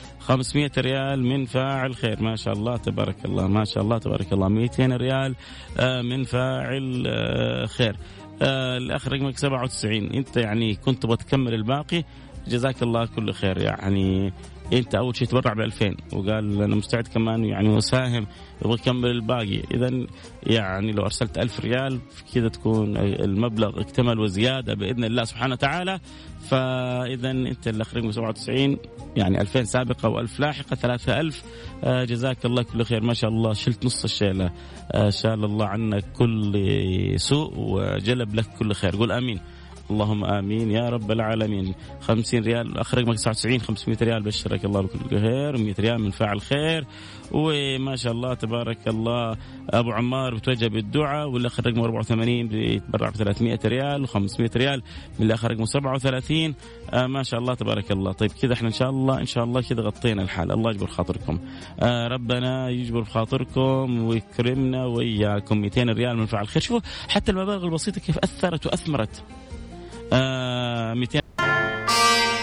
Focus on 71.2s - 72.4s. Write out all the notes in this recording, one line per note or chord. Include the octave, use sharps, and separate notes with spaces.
A2 F4
A#3 G4 D6